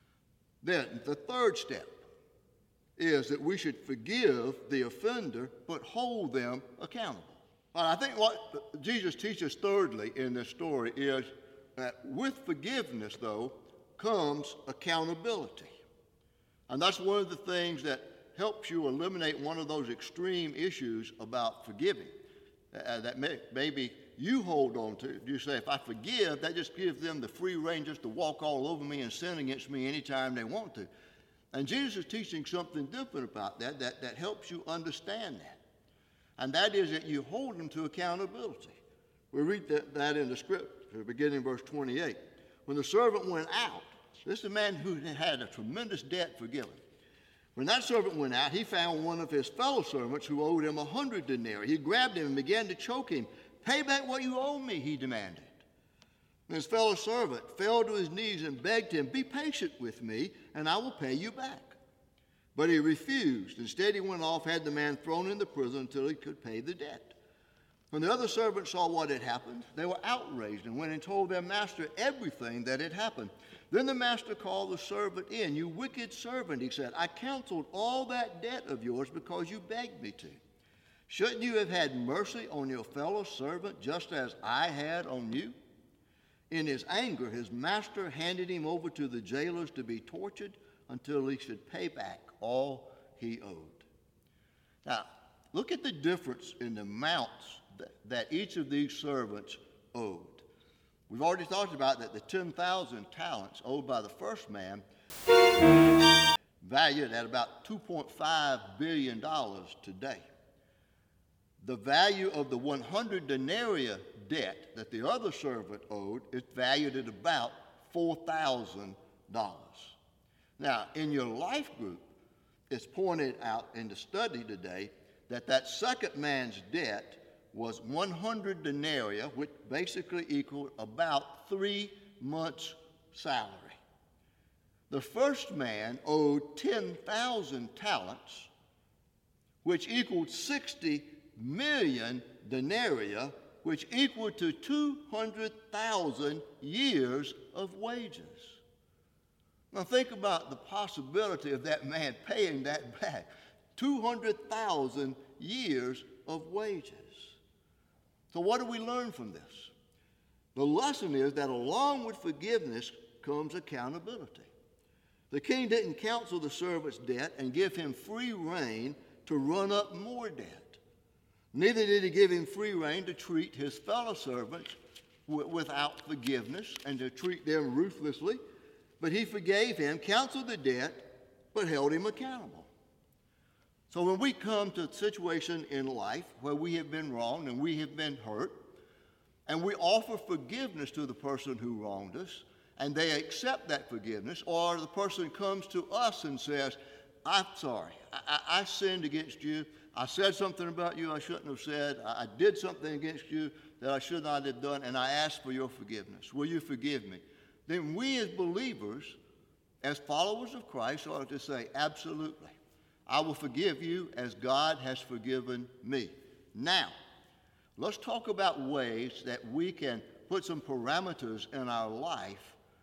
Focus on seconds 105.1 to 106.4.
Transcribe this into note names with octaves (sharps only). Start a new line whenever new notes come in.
F4 F#4 A#4 F5
D#2 D#3 E4
A#5 D6 G6